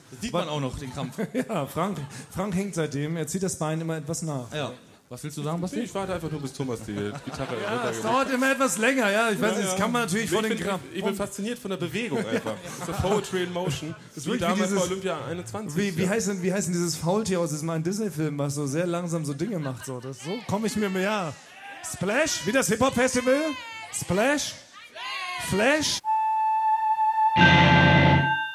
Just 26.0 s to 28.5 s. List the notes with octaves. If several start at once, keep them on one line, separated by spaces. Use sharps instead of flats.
A5
F2 C#3 E3 G6 F7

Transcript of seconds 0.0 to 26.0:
Das sieht man auch noch, den Krampf. Ja, Frank, Frank hängt seitdem. Er zieht das Bein immer etwas nach. Ja. Was willst du sagen, Basti? Ich warte einfach nur, bis Thomas die Gitarre Ja, es runtergelegt dauert immer etwas länger, ja. Ich weiß Ja, nicht, das ja. kann man natürlich ich von den Krampf. Ich bin fasziniert von der Bewegung einfach. Das ist Poetry in Motion. Das ist wie damals bei dieses- Olympia 21. Wie, wie, ja. heißt denn, wie heißt denn dieses Faultier aus diesem einen Disney-Film, was so sehr langsam so Dinge macht? So, das, so komme ich mir mehr. Ja. Splash? Wie das Hip-Hop-Festival? Splash? Flash?